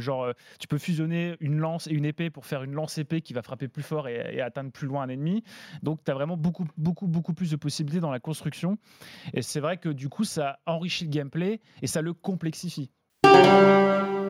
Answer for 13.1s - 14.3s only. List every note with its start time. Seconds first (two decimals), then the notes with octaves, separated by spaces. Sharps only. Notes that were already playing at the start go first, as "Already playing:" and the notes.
13.24 G4
13.34 F#3
13.44 G3